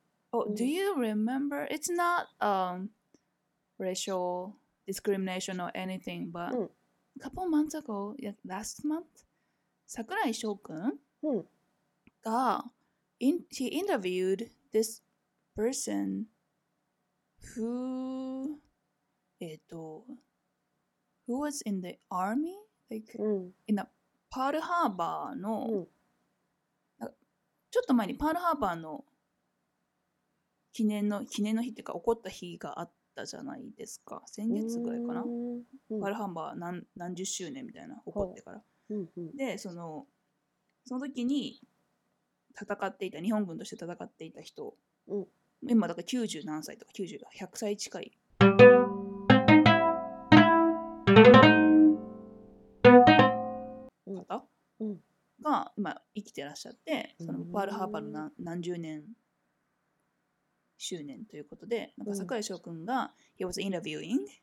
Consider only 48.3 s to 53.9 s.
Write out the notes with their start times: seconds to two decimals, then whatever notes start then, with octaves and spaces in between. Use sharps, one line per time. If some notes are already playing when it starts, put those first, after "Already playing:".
48.41 G3
48.59 B3
49.30 C4
49.48 D#4
49.66 E4
50.32 D#4
50.37 E4
51.07 G3
51.16 A3
51.24 B3
51.34 C4
51.43 D#4
52.85 B3
53.07 D#4
53.19 C4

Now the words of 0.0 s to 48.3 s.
oh, うん do you remember? It's not um racial discrimination or anything, but うん a couple months ago, yeah, last month, 桜井翔くんうんが in, he interviewed this person who えっと who was in the army like うん。in a パールハーバーの、うんちょっと前にパールハーバーの記念の記念の日っていうか起こった日があったじゃないですか。先月ぐらいかな、うん。うん。パールハーバー何何十周年みたいな起こってから。うんうん。でそのその時に戦っていた日本軍として戦っていた人、うん。今だから90何歳とか90100歳近い